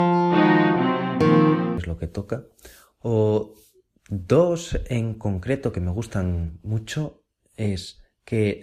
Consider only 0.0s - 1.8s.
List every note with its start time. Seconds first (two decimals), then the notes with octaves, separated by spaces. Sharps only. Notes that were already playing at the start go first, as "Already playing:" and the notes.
Already playing: F3
0.32 D#3 G#3 D#4 F#4
0.77 C3 F#3 C4
1.20 A#2 D#3 F3 C4